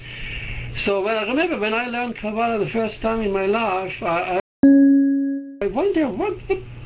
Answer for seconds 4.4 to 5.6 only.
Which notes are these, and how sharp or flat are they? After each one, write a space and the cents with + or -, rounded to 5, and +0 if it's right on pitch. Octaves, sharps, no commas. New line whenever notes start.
C#4 -5